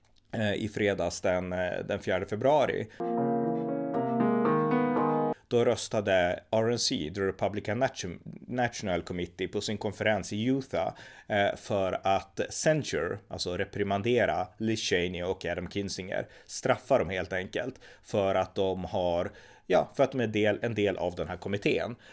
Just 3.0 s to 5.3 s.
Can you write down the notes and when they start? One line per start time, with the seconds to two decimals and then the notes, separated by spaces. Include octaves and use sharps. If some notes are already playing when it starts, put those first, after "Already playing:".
Already playing: F3 A#3 C4
3.17 C#3
3.43 E3
3.68 C#4
3.94 C3 A#3
4.20 G#3
4.45 D#3
4.71 B3
4.96 D#3 G#3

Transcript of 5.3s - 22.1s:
Då röstade RNC, The Republican National Committee, på sin konferens i Utah eh, för att censure, alltså reprimandera Liz Cheney och Adam Kinzinger, straffa dem helt enkelt för att de har Ja, för att de är del, en del av den här kommittén.